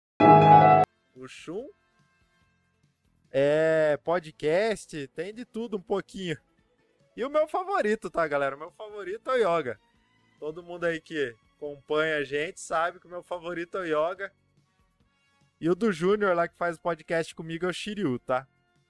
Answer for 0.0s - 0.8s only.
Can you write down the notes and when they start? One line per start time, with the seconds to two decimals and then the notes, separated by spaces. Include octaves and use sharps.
0.20 G#2 D#3 G#3 E5 G#5
0.41 G#5
0.51 F#5
0.61 E5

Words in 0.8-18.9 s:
o Shun. É podcast, tem de tudo um pouquinho. E o meu favorito, tá, galera? O meu favorito é o Yoga. Todo mundo aí que, acompanha a gente sabe que o meu favorito é o Yoga. E o do Júnior lá que faz o podcast comigo é o Shiryu, tá?